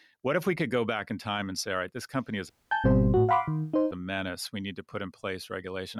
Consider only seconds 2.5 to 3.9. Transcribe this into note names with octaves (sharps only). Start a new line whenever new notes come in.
G#5 A5 G6
G#1 B2 G3 C4 C5
A2 F#4
F5 F#5 B5 C6 D6
D#3
D#4 C5